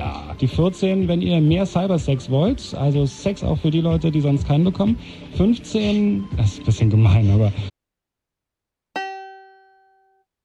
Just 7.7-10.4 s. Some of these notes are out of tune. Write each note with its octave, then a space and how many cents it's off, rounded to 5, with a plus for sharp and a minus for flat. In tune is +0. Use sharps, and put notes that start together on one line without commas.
G4 -30